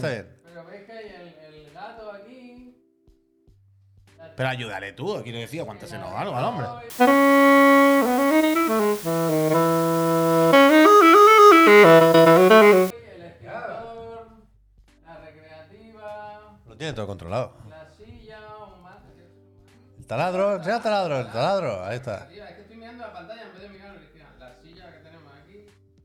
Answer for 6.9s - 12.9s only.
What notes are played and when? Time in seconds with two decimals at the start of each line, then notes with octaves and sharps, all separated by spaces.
7.00 B3
7.07 C#4
8.03 A3
8.06 B3
8.18 C#4
8.31 D#4
8.43 D#4
8.55 E4
8.68 A3
8.80 G#3
9.05 E3
9.29 D#3
9.50 D#3
9.54 E3
10.53 C#4
10.70 D#4
10.86 G#4
11.02 E4
11.14 G#4
11.28 A4
11.39 G#4
11.52 E4
11.68 G#3
11.85 E3
12.01 E3
12.14 E3
12.26 E3
12.38 F#3
12.50 A3
12.62 G#3
12.73 F#3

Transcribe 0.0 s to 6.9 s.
está bien. Pero veis que hay el, el gato aquí. Pero ayúdale tú, quiero decir, aguántase no algo al hombre.